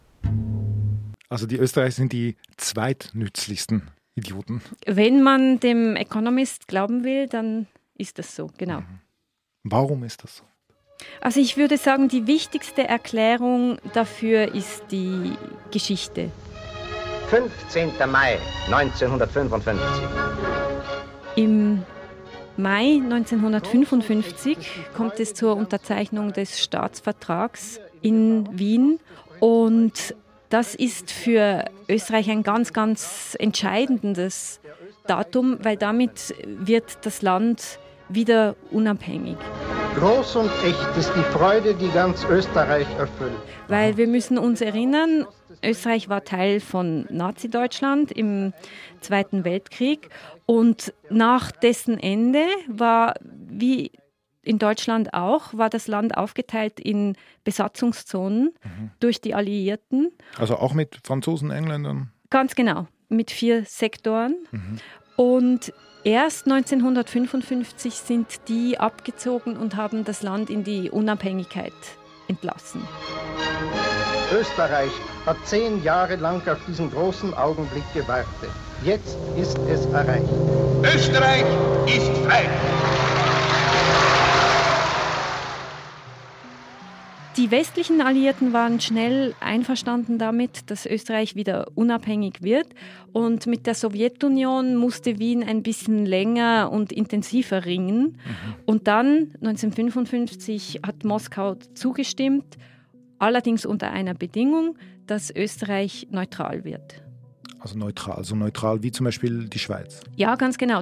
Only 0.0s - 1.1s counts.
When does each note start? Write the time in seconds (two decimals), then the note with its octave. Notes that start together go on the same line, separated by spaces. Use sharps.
0.24 D1 G#2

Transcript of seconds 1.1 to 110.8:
Also die Österreicher sind die zweitnützlichsten Idioten. Wenn man dem Economist glauben will, dann ist das so, genau. Mhm. Warum ist das so? Also ich würde sagen, die wichtigste Erklärung dafür ist die Geschichte. 15. Mai 1955. Im Mai 1955 kommt es zur Unterzeichnung des Staatsvertrags in Wien und Das ist für Österreich ein ganz, ganz entscheidendes Datum, weil damit wird das Land wieder unabhängig. Groß und echt ist die Freude, die ganz Österreich erfüllt. Weil wir müssen uns erinnern, Österreich war Teil von Nazi-Deutschland im Zweiten Weltkrieg und nach dessen Ende war, wie in Deutschland auch, war das Land aufgeteilt in Besatzungszonen mhm. durch die Alliierten. Also auch mit Franzosen, Engländern? Ganz genau, mit vier Sektoren. Mhm. Und erst 1955 sind die abgezogen und haben das Land in die Unabhängigkeit entlassen. Österreich hat zehn Jahre lang auf diesen großen Augenblick gewartet. Jetzt ist es erreicht. Österreich ist frei. Die westlichen Alliierten waren schnell einverstanden damit, dass Österreich wieder unabhängig wird. Und mit der Sowjetunion musste Wien ein bisschen länger und intensiver ringen. Mhm. Und dann, 1955, hat Moskau zugestimmt, allerdings unter einer Bedingung, dass Österreich neutral wird. Also neutral, also neutral wie zum Beispiel die Schweiz. Ja, ganz genau.